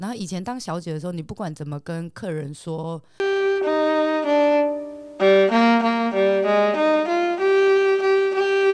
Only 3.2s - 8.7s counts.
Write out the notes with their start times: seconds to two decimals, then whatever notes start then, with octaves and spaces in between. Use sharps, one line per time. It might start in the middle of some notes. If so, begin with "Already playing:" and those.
Already playing: G4
3.64 D#4
4.26 D4
5.20 G3
5.51 A#3
5.83 A#3
6.14 G3
6.46 G#3
6.77 D#4
7.08 F4
7.40 G4
8.02 G4
8.35 G4